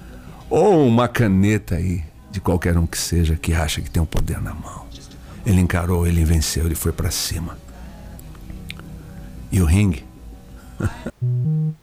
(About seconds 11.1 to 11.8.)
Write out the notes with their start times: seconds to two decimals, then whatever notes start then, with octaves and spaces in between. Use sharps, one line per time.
11.21 B2
11.45 D#3